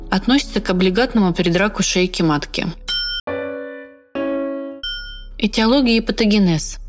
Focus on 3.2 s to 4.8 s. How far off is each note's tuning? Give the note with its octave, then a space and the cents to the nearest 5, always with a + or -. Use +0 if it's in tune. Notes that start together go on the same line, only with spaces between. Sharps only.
C#4 -5 B4 +0 D5 +0
C#4 -15 E4 -15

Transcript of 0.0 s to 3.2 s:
Относится к облигатному предраку шейки матки.